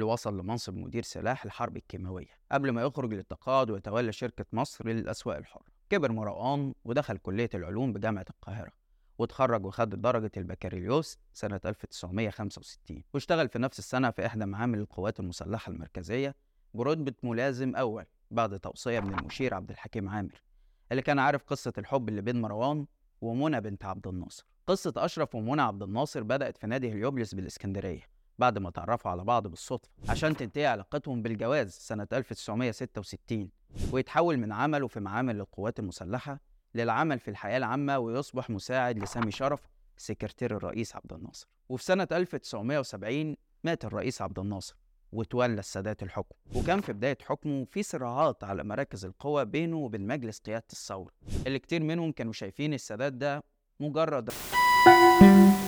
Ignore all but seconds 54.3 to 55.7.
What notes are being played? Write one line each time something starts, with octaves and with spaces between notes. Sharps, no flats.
B5
F4 F#5
G3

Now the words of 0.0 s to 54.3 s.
وصل لمنصب مدير سلاح الحرب الكيماوية قبل ما يخرج للتقاعد ويتولى شركة مصر للأسواق الحرة. كبر مروان ودخل كلية العلوم بجامعة القاهرة وتخرج وخد درجة البكالوريوس سنة 1965 واشتغل في نفس السنة في إحدى معامل القوات المسلحة المركزية برتبة ملازم أول بعد توصية من المشير عبد الحكيم عامر اللي كان عارف قصة الحب اللي بين مروان ومنى بنت عبد الناصر. قصة أشرف ومنى عبد الناصر بدأت في نادي هليوبلس بالإسكندرية بعد ما تعرفوا على بعض بالصدفة عشان تنتهي علاقتهم بالجواز سنة 1966 ويتحول من عمله في معامل القوات المسلحة للعمل في الحياة العامة ويصبح مساعد لسامي شرف سكرتير الرئيس عبد الناصر. وفي سنة 1970 مات الرئيس عبد الناصر وتولى السادات الحكم. وكان في بداية حكمه في صراعات على مراكز القوى بينه وبين مجلس قيادة الثورة. اللي كتير منهم كانوا شايفين السادات ده مجرد